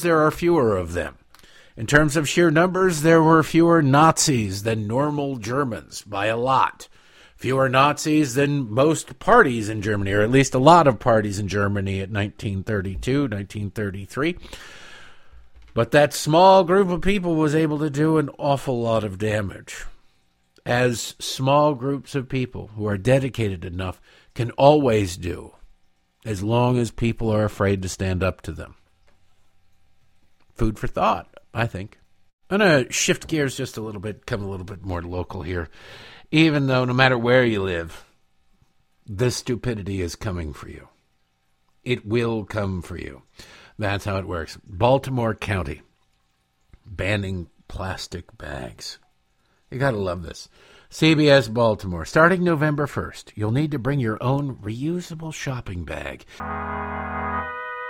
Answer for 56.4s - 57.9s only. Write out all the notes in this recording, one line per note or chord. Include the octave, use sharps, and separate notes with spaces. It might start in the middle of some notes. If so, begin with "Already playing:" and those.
Already playing: E2 D#3 G#3 B3
G#4
B4 D#5